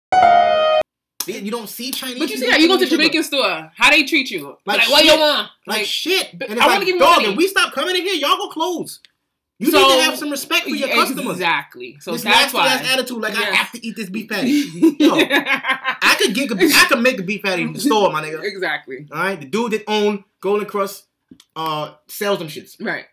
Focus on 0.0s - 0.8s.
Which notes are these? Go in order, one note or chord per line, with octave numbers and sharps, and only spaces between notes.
F#5
D#5 F5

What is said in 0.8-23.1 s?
You don't see Chinese. but you see how you go to. Jamaican store? How they treat you? Like Like, what shit. you want? like, Like, shit. And it's I like, dog, money. if we stop coming in here, y'all go close. You So- need to have some respect for your customers. Exactly. So this that's why. ass attitude, like I have to eat this beef patty. Yo, I could get, a, I could make a beef patty in the store, my nigga. exactly. All right, the dude that owned Golden Krust, uh, sells them shits Right.